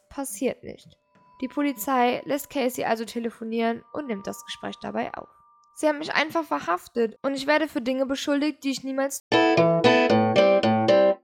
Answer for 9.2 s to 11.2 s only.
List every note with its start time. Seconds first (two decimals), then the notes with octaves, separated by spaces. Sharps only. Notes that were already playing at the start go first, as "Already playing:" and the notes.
9.32 B3 E4 A4
9.57 E3
9.84 B3 E4 A4
10.10 A2
10.36 G3 C4
10.63 A2
10.88 G3 C4